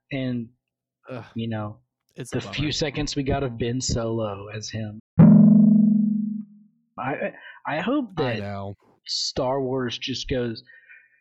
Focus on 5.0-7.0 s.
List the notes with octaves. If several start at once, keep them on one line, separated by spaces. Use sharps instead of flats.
E3 G#3 A#3